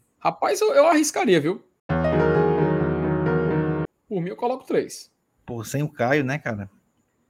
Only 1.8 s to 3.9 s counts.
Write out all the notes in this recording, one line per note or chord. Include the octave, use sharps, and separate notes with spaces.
E2 C#5
D#5
D#3 F#3 G#4
A#4
E2 G#4
D#3 F#3
E2
D#3 F#3
E2 A#4
D#3 F#3